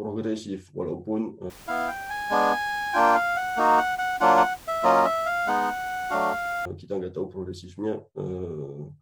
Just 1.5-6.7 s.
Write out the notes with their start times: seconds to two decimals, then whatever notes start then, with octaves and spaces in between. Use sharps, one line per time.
1.67 B3 E4 F5
1.88 G5
2.10 G#5
2.30 G#3 B3 D4
2.93 A#3 D4 F4 G5
3.14 F5
3.36 F#5
3.57 A#3 D#4 F#4
3.78 F#5
3.99 F#5
4.20 F#3 A#3 D4 F4 F#5
4.37 F#5
4.68 E5
4.83 F#3 A#3 C#4 F4 D#5
5.05 E5
5.26 F5
5.47 G#3 B3 D#4 F#5
6.10 F#3 A3 D4 F#4 F5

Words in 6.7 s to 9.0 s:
kita nggak tahu progresifnya